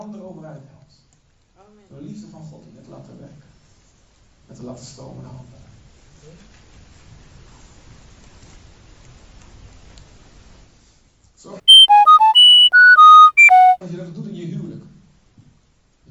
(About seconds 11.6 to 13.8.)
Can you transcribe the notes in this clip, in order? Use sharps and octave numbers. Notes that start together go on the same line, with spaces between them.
G7
G#5
D#6
A5
F#7
F#6
D#6
D7
F#5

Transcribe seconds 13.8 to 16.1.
dat je dat doet in je huwelijk. Je